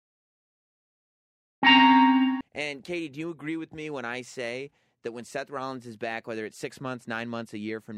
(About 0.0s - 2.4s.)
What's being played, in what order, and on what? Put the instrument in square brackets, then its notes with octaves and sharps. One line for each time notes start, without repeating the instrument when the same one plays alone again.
[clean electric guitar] C4 C#4 A#5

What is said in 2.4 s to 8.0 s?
And Katie, do you agree with me when I say that when Seth Rollins is back, whether it's six months, nine months, a year from